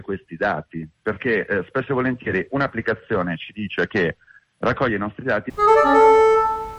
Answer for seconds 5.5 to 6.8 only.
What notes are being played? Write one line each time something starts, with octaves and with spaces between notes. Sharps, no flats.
G#4
A4
D5
C#4
A4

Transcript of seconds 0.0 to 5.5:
questi dati, perché eh, spesso e volentieri un'applicazione ci dice che raccoglie i nostri dati